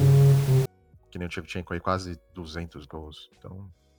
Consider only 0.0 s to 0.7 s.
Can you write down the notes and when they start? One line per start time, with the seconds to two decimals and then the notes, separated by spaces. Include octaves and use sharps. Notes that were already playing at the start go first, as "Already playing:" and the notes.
Already playing: G2 C#3
0.48 C3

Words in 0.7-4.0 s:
que nem o Shevchenko aí, quase 200 gols. Então, não